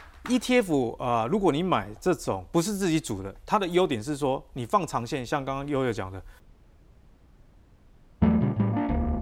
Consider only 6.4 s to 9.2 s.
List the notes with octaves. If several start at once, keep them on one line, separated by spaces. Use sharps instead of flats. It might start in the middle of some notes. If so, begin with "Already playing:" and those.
E2 F#3 G3 A3
A#2 C#3 G3
A2 G3
A#3 D4
D#1 C#2 A#3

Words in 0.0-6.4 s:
ETF 啊、呃，如果你买这种不是自己组的，它的优点是说你放长线，像刚刚悠悠讲的，